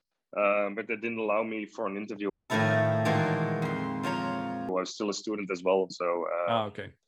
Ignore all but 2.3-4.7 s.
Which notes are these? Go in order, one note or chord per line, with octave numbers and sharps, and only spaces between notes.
A2 D#3 F3 A3 E4 A4
A#2 D#3 E3 G#3 A#3 F#4
F2 C6
F3 F4 C#5 A#5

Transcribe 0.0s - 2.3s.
uh, but they didn't allow me for an interview.